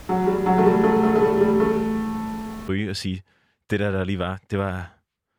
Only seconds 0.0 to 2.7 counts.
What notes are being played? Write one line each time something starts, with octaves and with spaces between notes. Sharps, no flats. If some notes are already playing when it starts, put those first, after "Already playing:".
F#3
G3
F#3
A3
G3
A3
A3
A3
G3
G3
A3